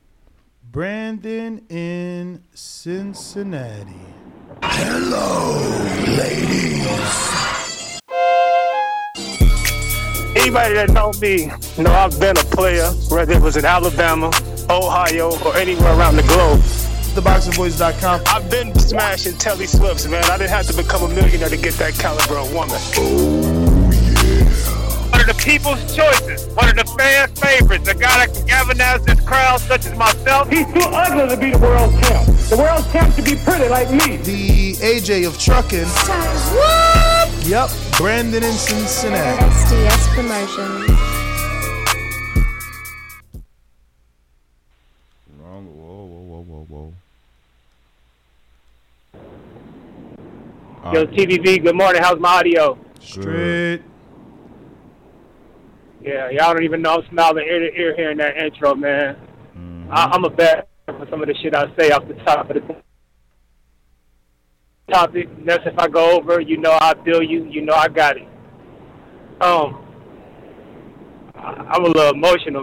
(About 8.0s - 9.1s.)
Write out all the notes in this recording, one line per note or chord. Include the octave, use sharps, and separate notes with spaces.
C5 F5
G#5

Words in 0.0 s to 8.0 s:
Brandon in Cincinnati. Hello, ladies.